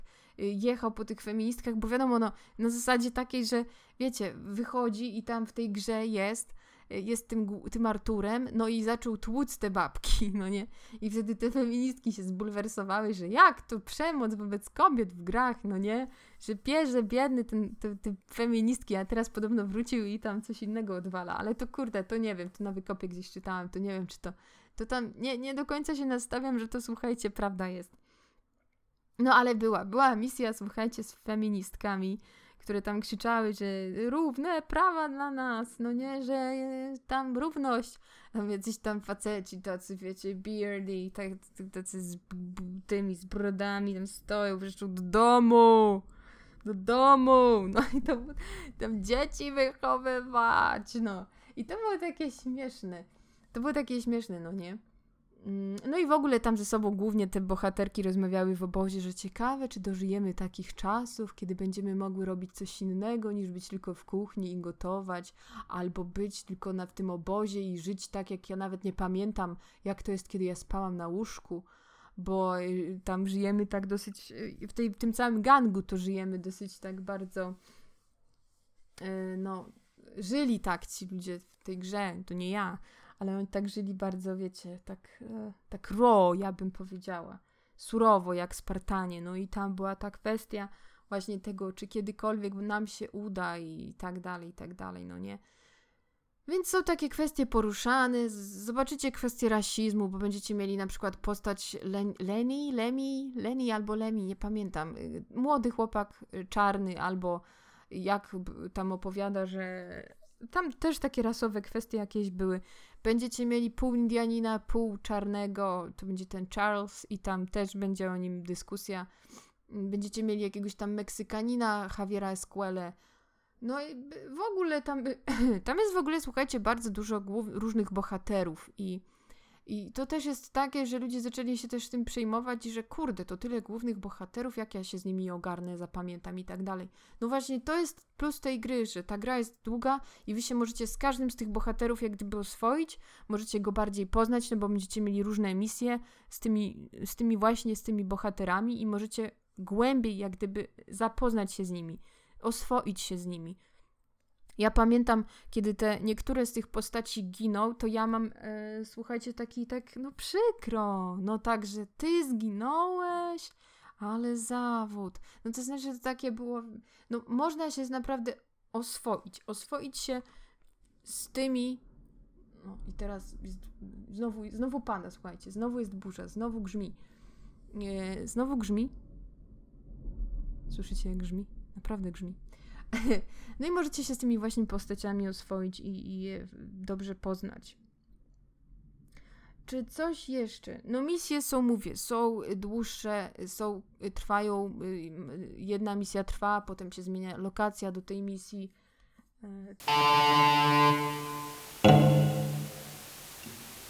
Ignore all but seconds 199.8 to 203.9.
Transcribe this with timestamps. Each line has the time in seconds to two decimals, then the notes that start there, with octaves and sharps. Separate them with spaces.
199.88 D3 A4
201.85 G#2 D3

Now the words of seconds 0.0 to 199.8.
y, jechał po tych feministkach, bo wiadomo, no na zasadzie takiej, że wiecie, wychodzi i tam w tej grze jest jest tym, tym Arturem, no i zaczął tłuc te babki, no nie? I wtedy te feministki się zbulwersowały, że jak to przemoc wobec kobiet w grach, no nie? Że pierze biedny ten, te, te feministki, a teraz podobno wrócił i tam coś innego odwala, ale to kurde, to nie wiem, to na wykopie gdzieś czytałam, to nie wiem, czy to, to tam, nie, nie do końca się nastawiam, że to słuchajcie, prawda jest. No ale była, była misja, słuchajcie, z feministkami, które tam krzyczały, że równe prawa dla nas, no nie, że tam równość. Tam jacyś tam faceci tacy, wiecie, beardy, tak, tacy z tymi, z brodami tam stoją, wrzeszczą do domu, do domu, no i to tam dzieci wychowywać, no. I to było takie śmieszne. To było takie śmieszne, no nie? Mm, no i w ogóle tam ze sobą głównie te bohaterki rozmawiały w obozie, że ciekawe, czy dożyjemy takich czasów, kiedy będziemy mogły robić coś innego niż być tylko w kuchni i gotować, albo być tylko na, w tym obozie i żyć tak, jak ja nawet nie pamiętam, jak to jest, kiedy ja spałam na łóżku, bo y, tam żyjemy tak dosyć, y, w, tej, w tym całym gangu to żyjemy dosyć tak bardzo, y, no, żyli tak ci ludzie w tej grze, to nie ja, ale oni tak żyli bardzo, wiecie, tak, e, tak ro, ja bym powiedziała, surowo jak Spartanie. No i tam była ta kwestia właśnie tego, czy kiedykolwiek nam się uda i tak dalej, i tak dalej, no nie. Więc są takie kwestie poruszane. Zobaczycie kwestię rasizmu, bo będziecie mieli na przykład postać Len Leni, Lemi, Leni albo Lemi, nie pamiętam. Y, młody chłopak y, czarny, albo jak tam opowiada, że tam też takie rasowe kwestie jakieś były. Będziecie mieli pół Indianina, pół czarnego, to będzie ten Charles i tam też będzie o nim dyskusja. Będziecie mieli jakiegoś tam Meksykanina, Javiera Esquele. No i w ogóle tam, tam jest w ogóle, słuchajcie, bardzo dużo różnych bohaterów i i to też jest takie, że ludzie zaczęli się też tym przejmować, że kurde, to tyle głównych bohaterów, jak ja się z nimi ogarnę, zapamiętam i tak dalej. No właśnie, to jest plus tej gry, że ta gra jest długa i wy się możecie z każdym z tych bohaterów jak gdyby oswoić, możecie go bardziej poznać, no bo będziecie mieli różne misje z tymi, z tymi właśnie, z tymi bohaterami i możecie głębiej jak gdyby zapoznać się z nimi, oswoić się z nimi. Ja pamiętam, kiedy te niektóre z tych postaci giną, to ja mam, e, słuchajcie, taki tak, no przykro, no tak, że ty zginąłeś, ale zawód. No to znaczy, że to takie było, no można się naprawdę oswoić, oswoić się z tymi, no i teraz znowu, znowu pada, słuchajcie, znowu jest burza, znowu grzmi, e, znowu grzmi. Słyszycie jak grzmi? Naprawdę grzmi. No i możecie się z tymi właśnie postaciami oswoić i, i je dobrze poznać. Czy coś jeszcze? No misje są, mówię, są dłuższe, są, trwają, y, jedna misja trwa, potem się zmienia lokacja do tej misji. E,